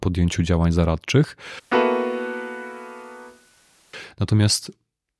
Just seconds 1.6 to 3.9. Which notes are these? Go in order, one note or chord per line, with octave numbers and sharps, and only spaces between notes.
A#3 B3 E4 F#4 A4 B4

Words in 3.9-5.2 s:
Natomiast